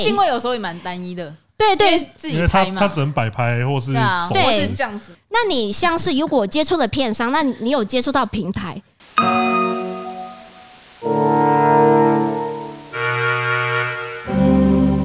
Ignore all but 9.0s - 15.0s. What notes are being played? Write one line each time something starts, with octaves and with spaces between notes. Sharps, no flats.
F#3 A#3 E5 F#5 D#6
A2 D3 A3 E4 A4 A#4
B2 A#4
D2 G3 C4